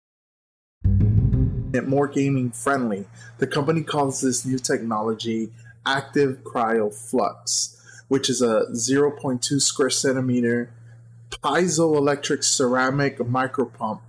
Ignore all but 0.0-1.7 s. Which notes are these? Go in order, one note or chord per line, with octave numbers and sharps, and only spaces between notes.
G2
G#2
C3
C3